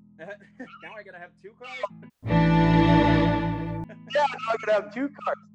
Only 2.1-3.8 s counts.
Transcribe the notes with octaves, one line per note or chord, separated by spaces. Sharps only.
A1 E3 D4